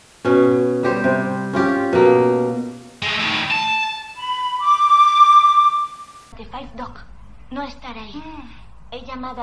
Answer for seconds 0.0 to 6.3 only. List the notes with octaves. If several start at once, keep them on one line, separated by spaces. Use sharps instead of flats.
B2 C#4
G3 G4 C5
C3
C#4 F4 G4
B2 A#3
G#3 A3
A2 D#3
A5
B5
D6